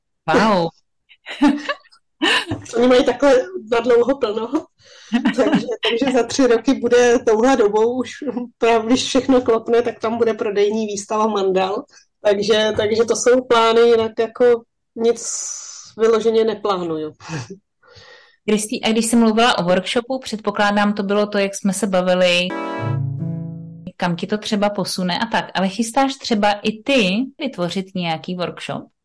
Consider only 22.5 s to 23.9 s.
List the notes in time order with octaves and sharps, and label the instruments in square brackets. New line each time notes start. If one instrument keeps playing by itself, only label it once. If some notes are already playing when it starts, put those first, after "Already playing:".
Already playing: [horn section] G3 A#3 C#4 E4
[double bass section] A2 C#3
C#3 E3